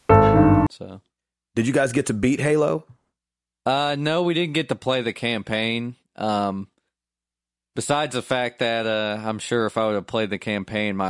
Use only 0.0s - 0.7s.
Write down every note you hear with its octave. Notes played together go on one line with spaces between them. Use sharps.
G#1 A4
G2 D#3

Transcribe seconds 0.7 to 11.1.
So Did you guys get to beat Halo? Uh, no, we didn't get to play the campaign. Um, besides the fact that uh, I'm sure if I would have played the campaign, my